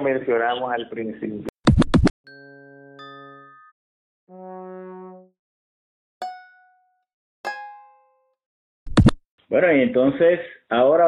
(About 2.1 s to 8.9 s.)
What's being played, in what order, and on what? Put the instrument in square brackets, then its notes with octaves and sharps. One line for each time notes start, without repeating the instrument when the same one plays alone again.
[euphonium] C#3 [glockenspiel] G6
[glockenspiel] D#6 A6
[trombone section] F#3
[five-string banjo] F#5
C5 G#5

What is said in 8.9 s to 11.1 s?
Bueno, y entonces ahora